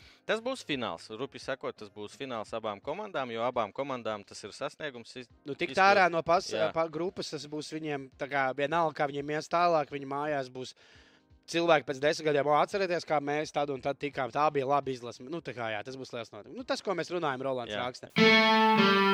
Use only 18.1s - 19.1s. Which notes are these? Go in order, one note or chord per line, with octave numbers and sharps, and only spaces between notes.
A3
G3